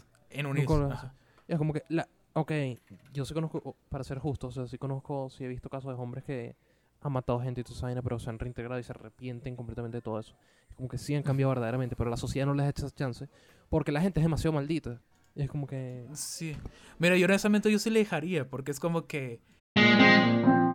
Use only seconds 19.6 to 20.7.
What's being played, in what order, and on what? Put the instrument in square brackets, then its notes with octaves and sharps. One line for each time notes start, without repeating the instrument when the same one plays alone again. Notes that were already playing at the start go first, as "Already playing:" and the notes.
[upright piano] A#2 [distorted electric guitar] G#3
[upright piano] F3 C4 [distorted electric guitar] G#3
[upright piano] A#2
F3 C4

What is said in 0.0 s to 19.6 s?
Claro. En un. Es como que, la, ok, yo sí conozco, o- para ser justo, o sea, sí conozco, sí he visto casos de hombres que han matado gente y toda esa vaina, pero se han reintegrado y se arrepienten completamente de todo eso. Es como que sí han cambiado verdaderamente, pero la sociedad no les echa esa chance porque la gente es demasiado maldita. Y es como que... Sí. Mira, yo honestamente yo sí le dejaría, porque es como que.